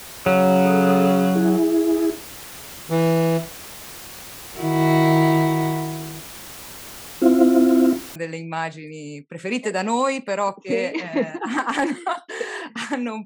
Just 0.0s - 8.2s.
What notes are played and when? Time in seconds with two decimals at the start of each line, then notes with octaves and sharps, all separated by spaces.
0.26 C#3 F#3
0.65 A4 D#6
1.36 E4 G#4
2.90 E3
4.60 D#3 E4 F#4
7.21 C4 E4 F4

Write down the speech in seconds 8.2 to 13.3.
delle immagini preferite da noi, però che eh, hanno, hanno, un